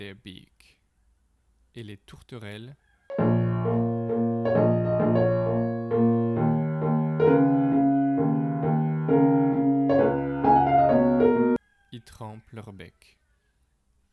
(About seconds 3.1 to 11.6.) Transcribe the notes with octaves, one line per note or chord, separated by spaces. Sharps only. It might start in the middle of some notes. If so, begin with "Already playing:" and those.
Already playing: C#5
A#1
A#2
A#2
C#5
A#1 D#5
D#5
A#1
C#5
A#2
A#2
D#2
D#2
A#4
C#3 B4
C#3
D#2
D#2
C#3 A#4
C#3
C#5
C#2 B4
C#2 G#5
F#5
F5
D#5
B2 C#5
A#4
B2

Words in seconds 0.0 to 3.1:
their beak, et les tourterelles